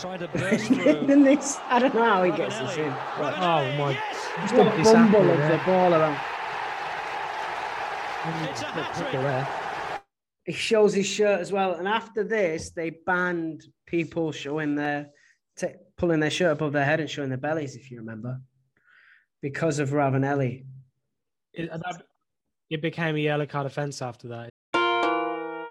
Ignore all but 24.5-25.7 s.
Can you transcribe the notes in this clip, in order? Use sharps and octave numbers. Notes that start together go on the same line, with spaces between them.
F4 A#4
E3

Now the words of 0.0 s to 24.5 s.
trying to burst through. Then this, I don't know how he gets this in. Ravanelli. but Oh, my- Yes! What a bumble of the ball around. It's a hat trick. He shows his shirt as well. And after this, they banned people showing their, t- pulling their shirt above their head and showing their bellies, if you remember, because of Ravanelli. It, and that- it became a yellow card offence after that.